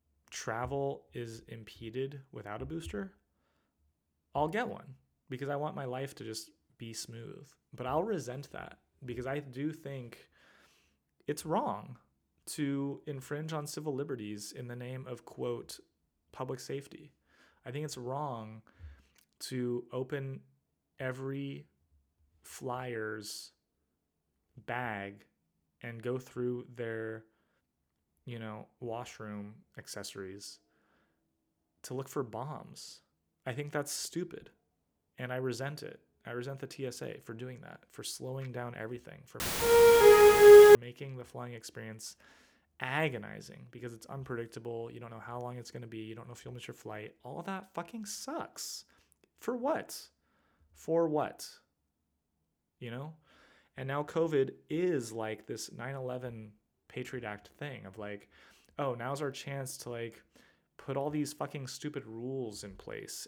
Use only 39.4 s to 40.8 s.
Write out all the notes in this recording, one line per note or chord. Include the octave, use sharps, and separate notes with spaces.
A#4
G#4
G#4